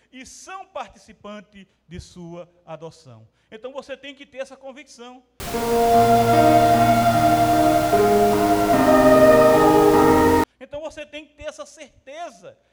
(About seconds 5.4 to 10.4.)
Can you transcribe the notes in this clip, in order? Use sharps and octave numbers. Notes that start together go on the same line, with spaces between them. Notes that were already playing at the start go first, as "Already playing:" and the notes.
A#3 F5
A#2
D#4
A#2
D#3
D#4
G#3 F5
G#2
C3 D#5
A#3
D#3 G#4
F2 A#4